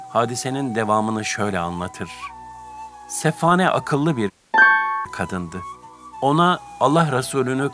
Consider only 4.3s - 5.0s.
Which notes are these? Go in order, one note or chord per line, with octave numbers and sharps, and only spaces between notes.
A5 C#6 G6